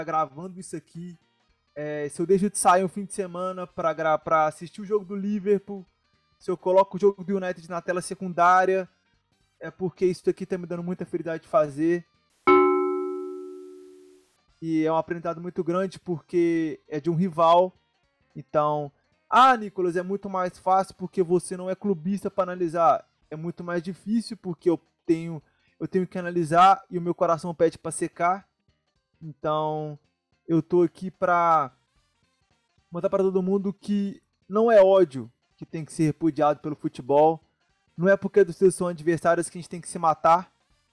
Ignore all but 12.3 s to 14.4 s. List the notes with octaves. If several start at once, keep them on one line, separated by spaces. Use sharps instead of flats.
D4 F#4 E6 C#7